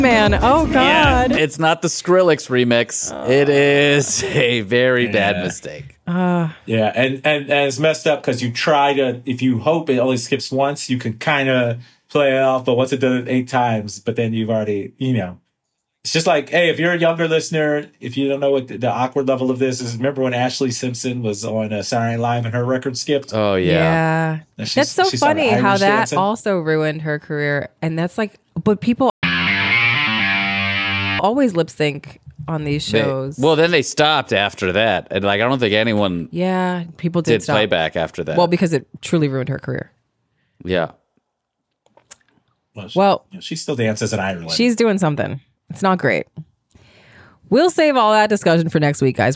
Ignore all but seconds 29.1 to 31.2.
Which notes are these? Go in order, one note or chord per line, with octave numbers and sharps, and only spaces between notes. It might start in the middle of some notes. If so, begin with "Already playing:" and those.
F2
G2
A2
A#2
D3
A2
G2